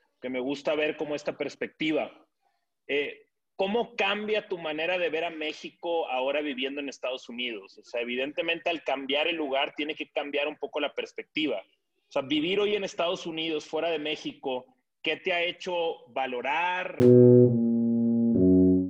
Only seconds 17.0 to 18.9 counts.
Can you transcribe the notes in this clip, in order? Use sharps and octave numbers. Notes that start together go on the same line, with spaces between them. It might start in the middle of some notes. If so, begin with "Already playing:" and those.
Already playing: B2
A#2
F#2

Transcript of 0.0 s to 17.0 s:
que me gusta ver como esta perspectiva. Eh, ¿Cómo cambia tu manera de ver a México ahora viviendo en Estados Unidos? O sea, evidentemente al cambiar el lugar tiene que cambiar un poco la perspectiva. O sea, vivir hoy en Estados Unidos, fuera de México, ¿qué te ha hecho valorar,